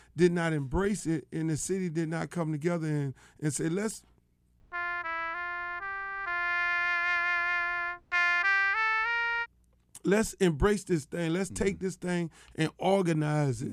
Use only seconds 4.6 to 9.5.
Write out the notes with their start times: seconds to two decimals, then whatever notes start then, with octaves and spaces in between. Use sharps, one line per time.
4.73 F4
5.04 E4
5.34 F4
5.81 G4
6.27 F4
8.12 F4
8.43 G4
8.75 A4
9.06 A#4